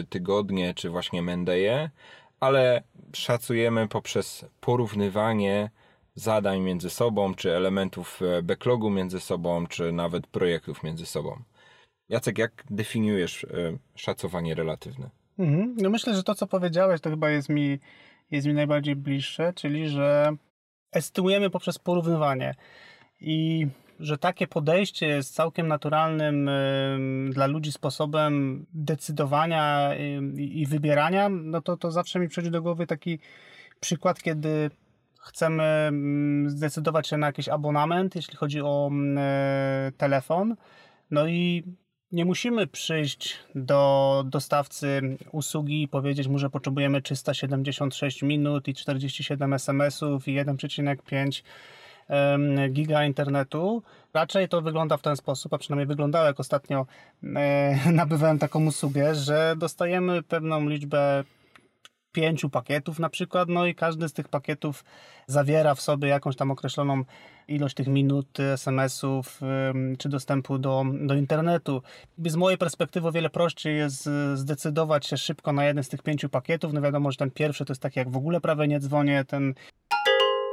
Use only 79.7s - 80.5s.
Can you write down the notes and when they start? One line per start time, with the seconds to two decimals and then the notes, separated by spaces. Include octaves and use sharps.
79.91 G#5 A#5 F6
80.05 G#4 A#4 C5 G#6 B6
80.20 G#4 C6